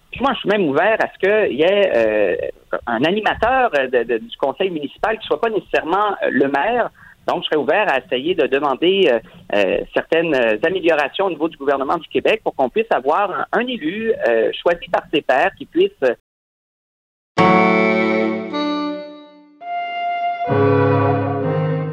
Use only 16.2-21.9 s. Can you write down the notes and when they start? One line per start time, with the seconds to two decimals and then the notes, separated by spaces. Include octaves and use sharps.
17.38 A2 F#3
18.53 D4
19.64 F5
20.48 G#2 C#3 B4
21.42 D#3 C4